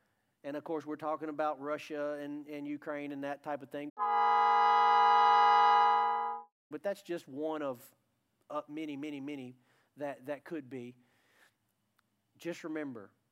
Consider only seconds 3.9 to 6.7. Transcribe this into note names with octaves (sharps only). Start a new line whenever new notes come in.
A#3 G#4 B5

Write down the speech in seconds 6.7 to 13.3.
but that's just one of uh, many, many, many that, that could be. Just remember,